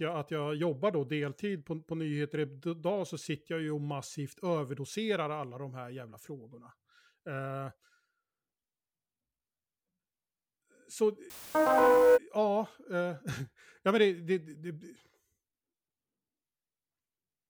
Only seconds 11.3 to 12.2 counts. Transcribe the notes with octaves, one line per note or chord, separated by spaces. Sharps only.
D#4
C4
B4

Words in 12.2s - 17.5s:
ja, eh, ja men det, det, det,